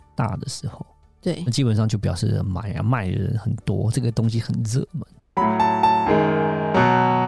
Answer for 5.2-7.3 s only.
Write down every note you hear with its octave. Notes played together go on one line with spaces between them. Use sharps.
F#3 B5
A2
A5
A5
F#2 D#3 G#3
B2 F#3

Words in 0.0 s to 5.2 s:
大的时候，对，那基本上就表示买啊卖的人很多，这个东西很热门，